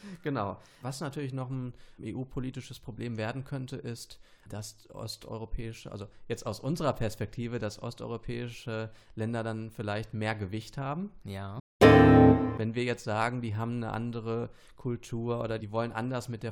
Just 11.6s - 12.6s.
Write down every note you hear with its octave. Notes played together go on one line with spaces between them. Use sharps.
D#2 A2 C4 D4 A4 D#5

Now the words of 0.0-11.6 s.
Genau. Was natürlich noch ein EU-politisches Problem werden könnte, ist, dass osteuropäische, also jetzt aus unserer Perspektive, dass osteuropäische Länder dann vielleicht mehr Gewicht haben. Ja.